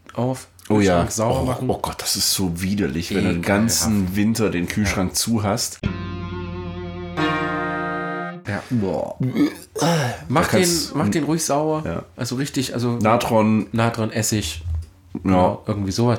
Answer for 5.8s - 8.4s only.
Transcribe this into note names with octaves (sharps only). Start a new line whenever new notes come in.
A1 F#2 F3 G3
D3 F4 A#4 D#5 F5 G5